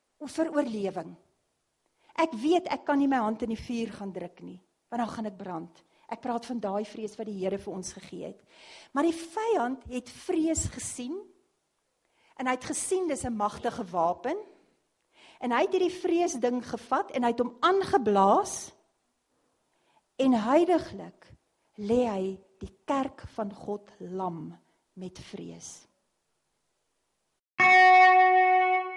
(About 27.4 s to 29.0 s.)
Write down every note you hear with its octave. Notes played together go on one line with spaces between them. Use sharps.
F#4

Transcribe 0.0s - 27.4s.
vir oorlewing. Ek weet ek kan nie my hand in die vuur gaan druk nie, want dan gaan dit brand. Ek praat van daai vrees wat die Here vir ons gegee het. Maar die vyand het vrees gesien en hy het gesien dis 'n magtige wapen. En hy het hierdie vrees ding gevat en hy het hom aangeblaas en heidaglik lê hy die kerk van God lam met vrees.